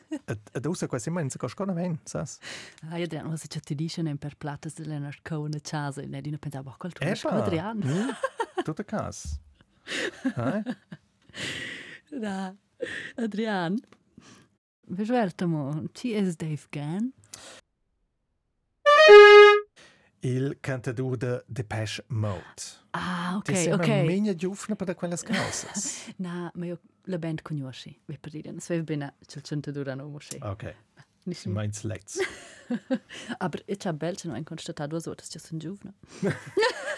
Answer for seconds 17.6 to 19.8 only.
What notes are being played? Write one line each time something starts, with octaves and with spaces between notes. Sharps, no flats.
D5
D#5
G#4